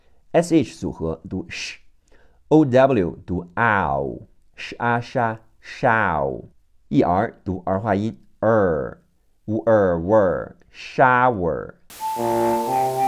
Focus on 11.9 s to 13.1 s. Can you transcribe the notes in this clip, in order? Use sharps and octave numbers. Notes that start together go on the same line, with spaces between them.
A5
A#2
C3 G5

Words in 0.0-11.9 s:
s h 组合读 sh o w 读 ow sh a sha show e r e r 读儿化音 er，wer wer shower